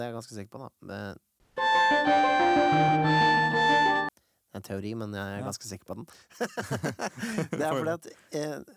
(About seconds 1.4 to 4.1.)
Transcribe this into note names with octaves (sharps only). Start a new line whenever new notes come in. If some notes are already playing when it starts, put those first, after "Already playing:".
C5 A5
C5
D4
D4 G5
C5
F4
D4
D#3
D#3
D#3 A5
A#3
A#3
A#3 A5
D4
G4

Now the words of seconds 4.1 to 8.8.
det er en teori, men jeg er Ja. ganske sikker på den. det er fordi at eh,